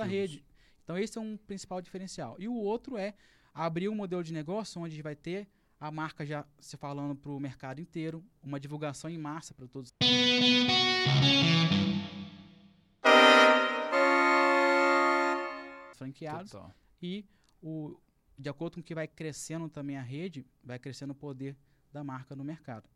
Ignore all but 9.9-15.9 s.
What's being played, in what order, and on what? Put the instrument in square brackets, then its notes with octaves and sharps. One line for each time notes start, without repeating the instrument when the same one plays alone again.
[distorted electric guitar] B3
B3
F#4
C#2
C#4
E3
G2
[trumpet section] B3 C4 D4 G4 A#4 D#5
[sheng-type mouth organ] C#4 F4 C#5 D#5 A5 C6